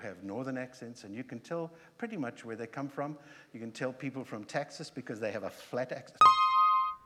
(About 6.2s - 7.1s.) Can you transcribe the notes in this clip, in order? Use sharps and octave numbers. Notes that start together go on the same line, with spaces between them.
C6 D#6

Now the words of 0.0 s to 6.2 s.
have northern accents, and you can tell pretty much where they come from. You can tell people from Texas because they have a flat accent.